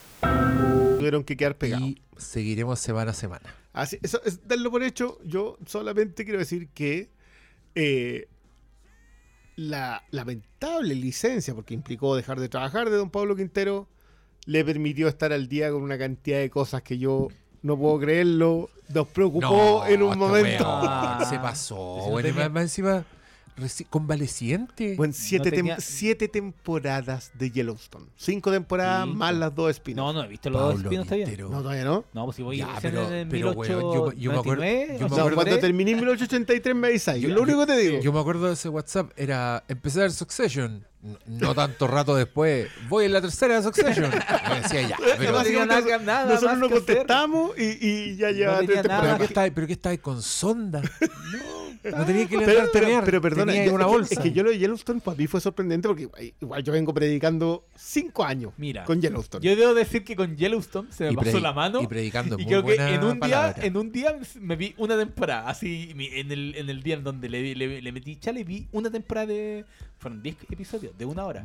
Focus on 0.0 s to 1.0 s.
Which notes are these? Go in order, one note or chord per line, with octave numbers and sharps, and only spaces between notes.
A1 D#2 B2 C4 F#4 E5
G4